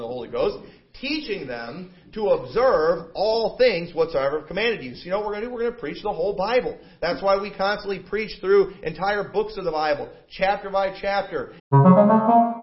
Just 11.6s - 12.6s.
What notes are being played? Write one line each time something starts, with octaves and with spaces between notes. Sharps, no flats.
C#3
F#3
G#3
A3
A#3